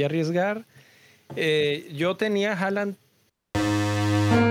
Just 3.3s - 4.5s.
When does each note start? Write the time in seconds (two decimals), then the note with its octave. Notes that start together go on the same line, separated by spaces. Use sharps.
3.55 G#2
4.31 A#3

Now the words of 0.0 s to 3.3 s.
a arriesgar. Eh, yo tenía Haaland